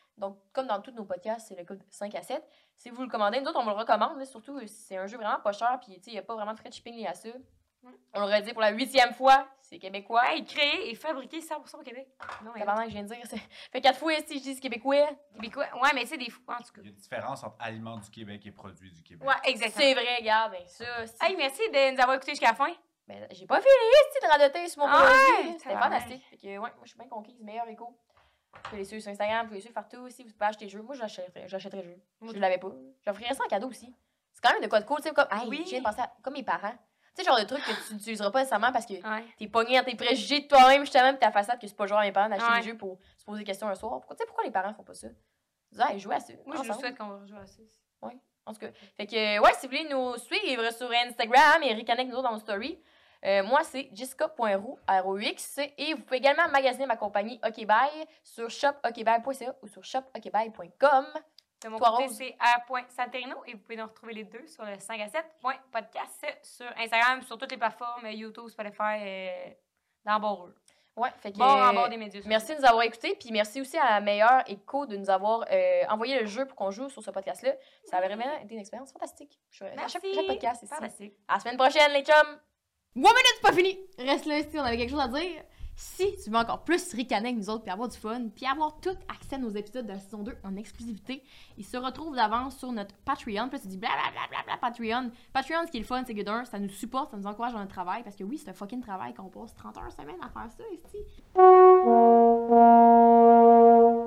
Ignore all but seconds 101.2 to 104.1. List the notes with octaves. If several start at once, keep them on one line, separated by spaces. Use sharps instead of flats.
F#4
A#3
A#3